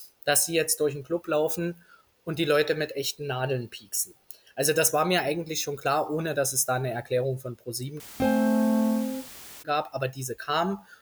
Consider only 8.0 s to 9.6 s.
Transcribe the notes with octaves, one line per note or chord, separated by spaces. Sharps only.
A3 C4 C5 G#5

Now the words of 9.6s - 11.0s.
gab, aber diese kam